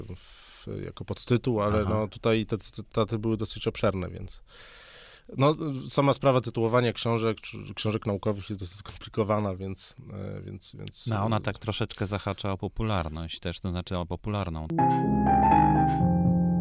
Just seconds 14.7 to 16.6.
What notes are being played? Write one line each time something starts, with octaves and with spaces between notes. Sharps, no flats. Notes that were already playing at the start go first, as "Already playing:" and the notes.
Already playing: E3
C3 G#5
C#2
C#2 G5
A5
D#3 G#5
C3 G5
F2
F2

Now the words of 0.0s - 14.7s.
e, jako podtytuł, ale Aha. no tutaj te cytaty były dosyć obszerne, więc no, sama sprawa tytułowania książek, książek naukowych jest dosyć skomplikowana, więc... E, więc, więc no, ona tak troszeczkę zahacza o popularność też, to znaczy o popularną